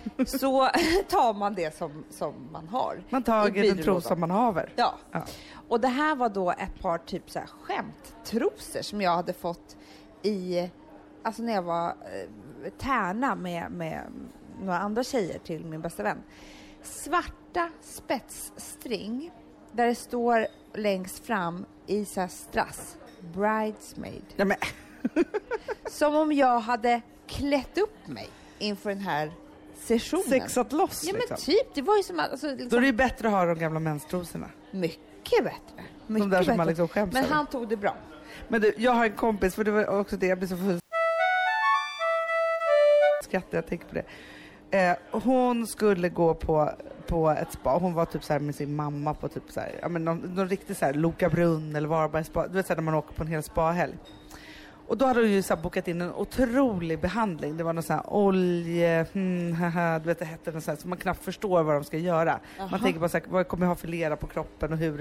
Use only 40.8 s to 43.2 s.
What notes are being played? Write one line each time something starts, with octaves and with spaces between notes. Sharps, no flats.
E5
F#5
A5
C#6
D6
E5
E5
E5
D5
F#5